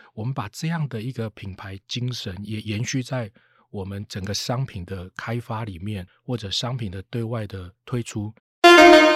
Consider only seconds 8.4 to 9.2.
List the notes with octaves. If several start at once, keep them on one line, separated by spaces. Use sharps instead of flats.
F4
D#4
D#4